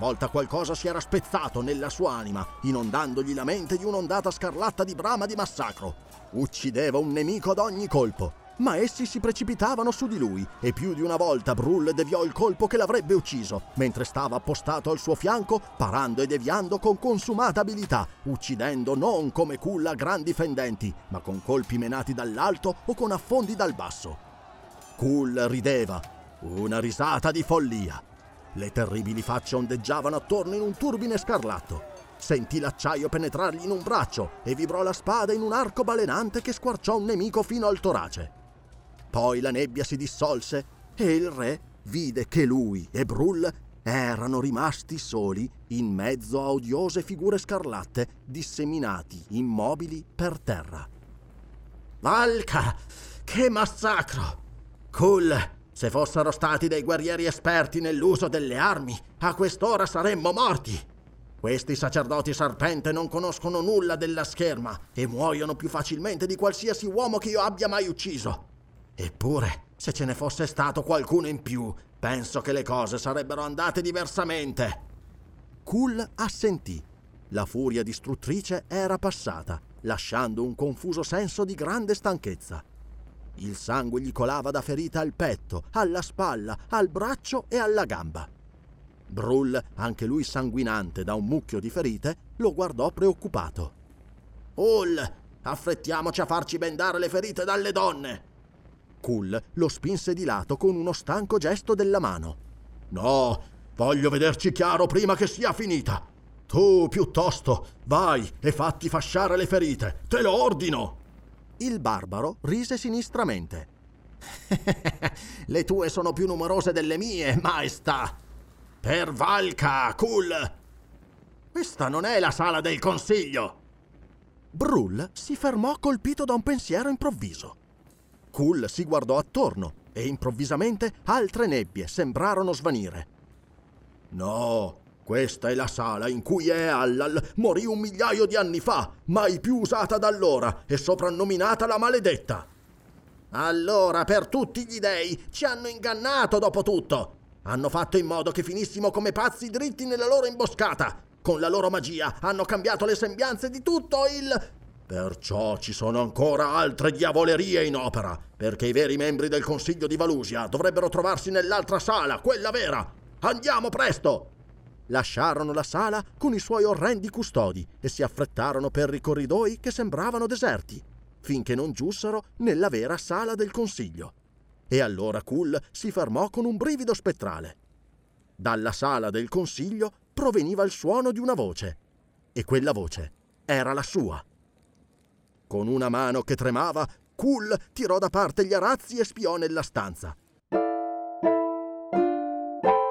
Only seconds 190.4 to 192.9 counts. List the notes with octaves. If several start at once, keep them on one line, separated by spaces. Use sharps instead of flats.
E4 A4 D5 F5
E4 A4 E5 B5
D4 F4 C5 F5
A4 C5 G5 B5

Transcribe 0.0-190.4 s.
volta qualcosa si era spezzato nella sua anima, inondandogli la mente di un'ondata scarlatta di brama di massacro. Uccideva un nemico ad ogni colpo, ma essi si precipitavano su di lui e più di una volta Brull deviò il colpo che l'avrebbe ucciso, mentre stava appostato al suo fianco, parando e deviando con consumata abilità, uccidendo non come culla grandi fendenti, ma con colpi menati dall'alto o con affondi dal basso. Kull rideva, una risata di follia. Le terribili facce ondeggiavano attorno in un turbine scarlatto. Sentì l'acciaio penetrargli in un braccio e vibrò la spada in un arco balenante che squarciò un nemico fino al torace. Poi la nebbia si dissolse e il re vide che lui e Brull erano rimasti soli in mezzo a odiose figure scarlatte disseminati immobili per terra. Valca! Che massacro! Cool! Se fossero stati dei guerrieri esperti nell'uso delle armi, a quest'ora saremmo morti! Questi sacerdoti serpente non conoscono nulla della scherma e muoiono più facilmente di qualsiasi uomo che io abbia mai ucciso. Eppure, se ce ne fosse stato qualcuno in più, penso che le cose sarebbero andate diversamente. Cool assentì. La furia distruttrice era passata, lasciando un confuso senso di grande stanchezza. Il sangue gli colava da ferite al petto, alla spalla, al braccio e alla gamba. Brull, anche lui sanguinante da un mucchio di ferite, lo guardò preoccupato. Hull, affrettiamoci a farci bendare le ferite dalle donne! Kull lo spinse di lato con uno stanco gesto della mano. No, voglio vederci chiaro prima che sia finita. Tu, piuttosto, vai e fatti fasciare le ferite, te lo ordino! Il barbaro rise sinistramente. le tue sono più numerose delle mie, maestà! Per Valka, Kull! Questa non è la sala del consiglio! Brull si fermò colpito da un pensiero improvviso. Kull si guardò attorno e improvvisamente altre nebbie sembrarono svanire. No, questa è la sala in cui Eallal morì un migliaio di anni fa, mai più usata da allora e soprannominata la maledetta. Allora, per tutti gli dei, ci hanno ingannato dopo tutto. Hanno fatto in modo che finissimo come pazzi dritti nella loro imboscata. Con la loro magia hanno cambiato le sembianze di tutto il... Perciò ci sono ancora altre diavolerie in opera, perché i veri membri del Consiglio di Valusia dovrebbero trovarsi nell'altra sala, quella vera. Andiamo presto! Lasciarono la sala con i suoi orrendi custodi e si affrettarono per i corridoi che sembravano deserti, finché non giussero nella vera sala del Consiglio. E allora Kull si fermò con un brivido spettrale. Dalla sala del Consiglio proveniva il suono di una voce, e quella voce era la sua. Con una mano che tremava, Kull tirò da parte gli arazzi e spiò nella stanza.